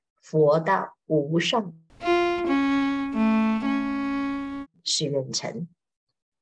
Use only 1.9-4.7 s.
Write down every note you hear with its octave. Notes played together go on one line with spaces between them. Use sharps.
F4
C#4
A3
C#4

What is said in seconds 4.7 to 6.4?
誓愿成。